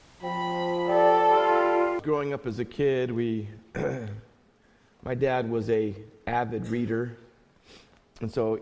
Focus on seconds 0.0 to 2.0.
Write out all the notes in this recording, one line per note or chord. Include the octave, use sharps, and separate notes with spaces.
F3 C4 B5
G4 A4 D5
G3 F4